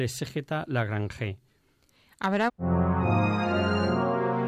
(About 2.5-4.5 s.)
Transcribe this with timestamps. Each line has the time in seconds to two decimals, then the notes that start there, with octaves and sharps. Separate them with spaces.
2.58 F2 C3 F#3
3.00 G#2 F3 A#3 D#6
3.42 F#2 F3 G#3 F6
3.83 C3 F#3 A#3